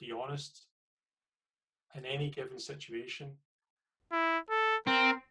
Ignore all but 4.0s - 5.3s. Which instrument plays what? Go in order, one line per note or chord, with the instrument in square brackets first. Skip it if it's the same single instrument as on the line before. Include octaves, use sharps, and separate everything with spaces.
[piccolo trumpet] E4
A4
[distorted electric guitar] C4 [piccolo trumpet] A#4